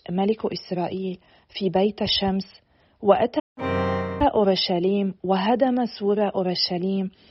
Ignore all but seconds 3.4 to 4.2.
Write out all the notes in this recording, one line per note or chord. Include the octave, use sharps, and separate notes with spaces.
F#2 C3 D#3 C4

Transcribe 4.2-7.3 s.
أورشليم وهدم سور أورشليم